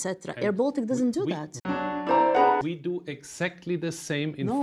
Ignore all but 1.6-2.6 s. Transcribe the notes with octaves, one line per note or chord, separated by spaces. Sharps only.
F#3 D4
C4 E4 C5 D5 A#5
D4 G#4 B4 F#5 A#5 B5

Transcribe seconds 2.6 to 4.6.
We do exactly the same in No.